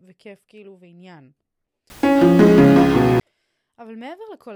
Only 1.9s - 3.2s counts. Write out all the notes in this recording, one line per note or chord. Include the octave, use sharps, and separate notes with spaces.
C#4
F3
G#3
C#3
C#2
B2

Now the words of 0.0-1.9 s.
וכיף כאילו ועניין.